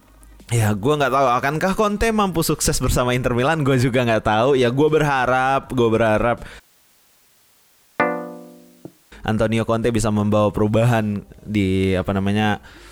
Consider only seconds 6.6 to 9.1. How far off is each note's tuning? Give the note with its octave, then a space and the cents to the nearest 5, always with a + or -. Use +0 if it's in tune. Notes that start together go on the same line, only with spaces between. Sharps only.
F3 +0 B3 -10 D4 +0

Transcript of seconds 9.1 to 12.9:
Antonio Conte bisa membawa perubahan di apa namanya